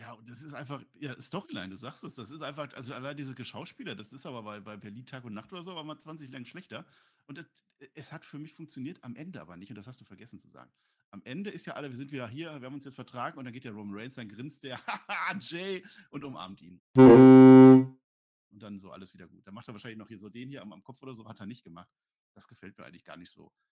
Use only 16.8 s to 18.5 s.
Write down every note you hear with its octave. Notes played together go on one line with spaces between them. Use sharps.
C3
A#2
C3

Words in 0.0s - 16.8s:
Ja, und das ist einfach, ja, Storyline, du sagst es, das ist einfach, also allein diese Geschauspieler, das ist aber bei, bei Berlin Tag und Nacht oder so, aber mal 20 lang schlechter. Und das, es hat für mich funktioniert, am Ende aber nicht, und das hast du vergessen zu sagen. Am Ende ist ja alle, wir sind wieder hier, wir haben uns jetzt vertragen und dann geht der Roman Reigns, dann grinst der, haha, Jay, und umarmt ihn.